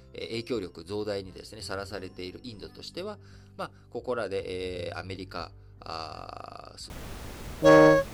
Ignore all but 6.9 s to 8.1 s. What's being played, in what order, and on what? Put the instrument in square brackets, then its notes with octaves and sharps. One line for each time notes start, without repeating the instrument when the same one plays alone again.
[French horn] D#3 [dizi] C#5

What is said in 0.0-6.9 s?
えー影響力増大にですね、さらされているインドとしては、まあ、ここらで、えアメリカ、あ